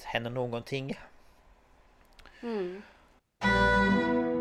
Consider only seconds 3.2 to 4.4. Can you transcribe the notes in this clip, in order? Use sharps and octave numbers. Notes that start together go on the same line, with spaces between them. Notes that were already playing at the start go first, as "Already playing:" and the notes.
A#1 G3 B4
E3 B3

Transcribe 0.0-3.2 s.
henne någonting. Mm.